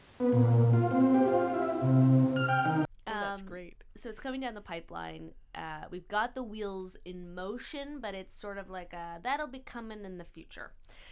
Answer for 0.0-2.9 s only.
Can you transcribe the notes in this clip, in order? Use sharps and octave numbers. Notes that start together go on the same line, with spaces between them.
B3
A#2
F4
C4
G4
F4
E4
C3
F6
G5
D#3